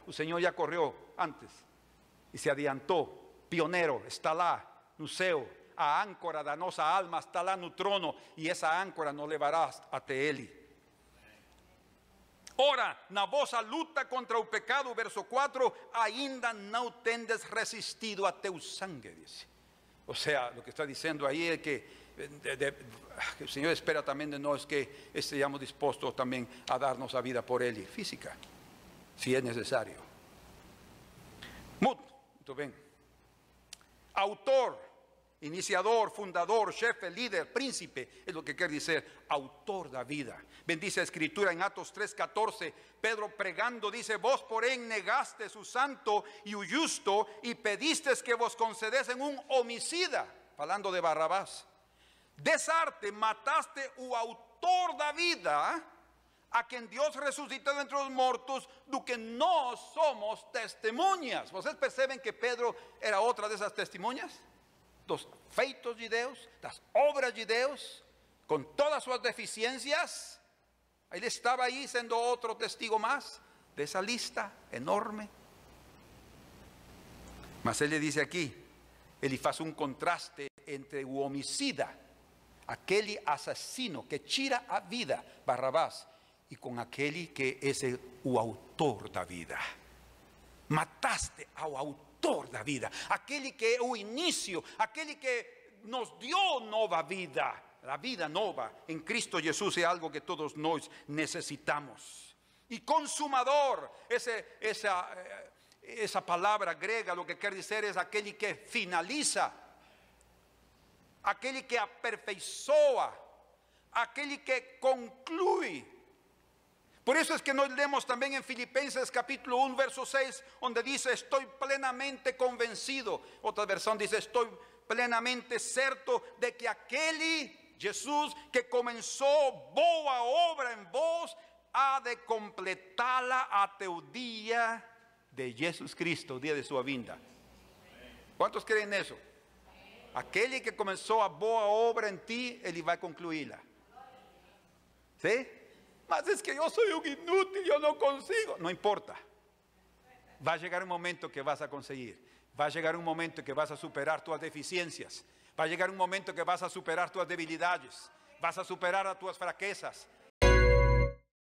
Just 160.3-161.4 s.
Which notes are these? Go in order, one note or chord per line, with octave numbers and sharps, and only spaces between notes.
A1 B2 B4 C#5 C7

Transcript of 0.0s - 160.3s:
El Señor ya corrió antes y se adelantó. Pionero, está lá, no A áncora da nossa alma está lá no trono y esa áncora nos levará até Ele. Ora, na vossa luta contra el pecado, verso 4, ainda no tendes resistido a teu sangue, dice. O sea, lo que está diciendo ahí es que el Señor espera también de nosotros que estemos dispuestos también a darnos la vida por Él, física, si es necesario. Muy bien. Autor, iniciador, fundador, jefe, líder, príncipe, es lo que quiere decir autor de la vida. Bendice la escritura en Atos 3:14, Pedro pregando dice, vos por él negaste su santo y justo y pediste que vos concedesen un homicida, hablando de Barrabás desarte, mataste o autor da vida, a quien Dios resucitó entre los muertos, do que no somos testemunhas. ¿Ustedes perciben que Pedro era otra de esas testemunhas? Dos feitos de Dios, las obras de Dios, con todas sus deficiencias. Él estaba ahí siendo otro testigo más de esa lista enorme. Mas él le dice aquí, él hace un contraste entre el homicida aquele assassino que tira a vida, Barrabás, e com aquele que é o autor da vida. Mataste ao autor da vida, aquele que é o início, aquele que nos deu nova vida. A vida nova em Cristo Jesus é algo que todos nós necessitamos. y consumador. Ese, esa, eh, esa palabra griega lo que quiere decir es aquel que finaliza, aquel que aperfeiçoa, aquel que concluye. Por eso es que nos leemos también en Filipenses capítulo 1, verso 6, donde dice, estoy plenamente convencido. Otra versión dice, estoy plenamente cierto de que aquel Jesús que comenzó boa obra en vos, ha de completarla hasta el día de Jesús Cristo, el día de su vinda. ¿Cuántos creen eso? Aquel que comenzó a boa obra en ti, Él va a concluirla. ¿Sí? Mas es que yo soy un inútil, yo no consigo. No importa. Va a llegar un momento que vas a conseguir. Va a llegar un momento que vas a superar tus deficiencias. Va a llegar un momento que vas a superar tus debilidades. Vas a superar a tus fraquezas.